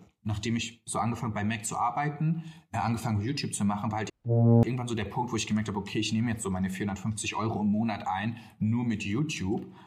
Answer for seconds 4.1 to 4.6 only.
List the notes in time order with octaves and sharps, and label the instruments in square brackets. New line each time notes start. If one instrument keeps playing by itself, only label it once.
[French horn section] A#2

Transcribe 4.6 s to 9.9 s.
irgendwann so der Punkt, wo ich gemerkt habe, okay, ich nehme jetzt so meine 450 Euro im Monat ein, nur mit YouTube